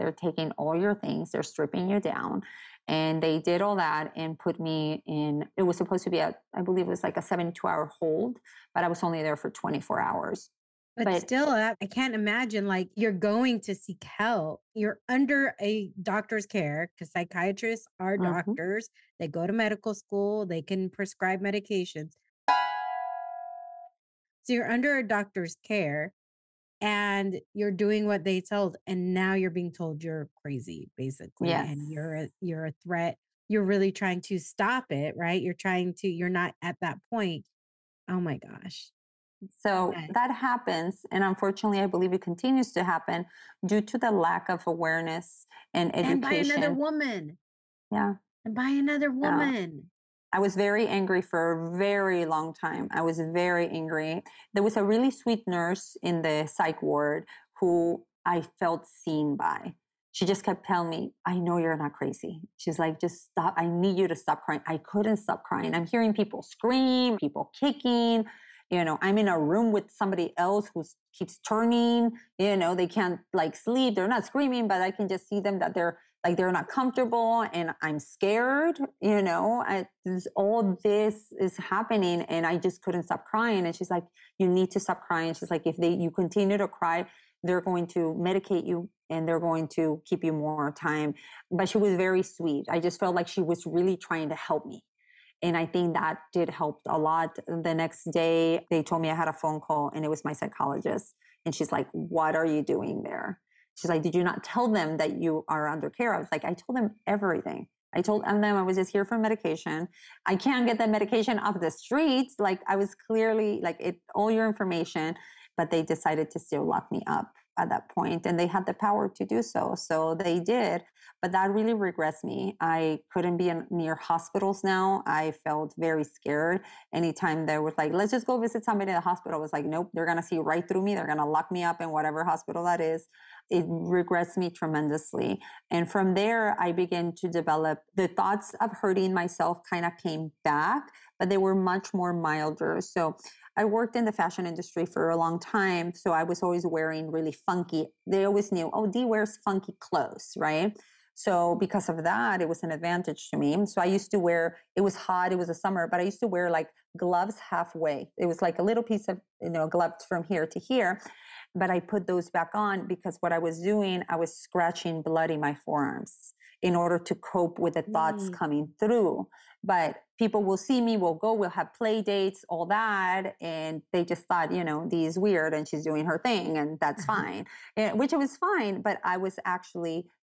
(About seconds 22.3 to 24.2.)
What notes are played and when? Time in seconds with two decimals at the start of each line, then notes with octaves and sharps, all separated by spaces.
22.48 F5 F#5 G#5 B5